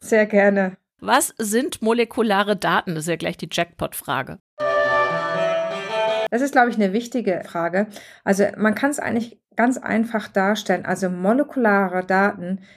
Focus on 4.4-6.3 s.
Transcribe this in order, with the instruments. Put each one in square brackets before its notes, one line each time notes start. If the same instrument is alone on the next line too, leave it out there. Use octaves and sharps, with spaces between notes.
[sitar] C3 [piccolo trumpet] D5
[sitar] B2
E3
F#3
G3
A3
B3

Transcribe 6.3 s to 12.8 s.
Das ist, glaube ich, eine wichtige Frage. Also man kann es eigentlich ganz einfach darstellen. Also molekulare Daten